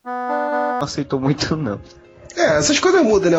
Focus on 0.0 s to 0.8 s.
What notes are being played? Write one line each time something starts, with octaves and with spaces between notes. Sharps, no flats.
B3
D4
B3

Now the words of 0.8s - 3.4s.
aceitou muito, não. É, essas coisas mudam, né?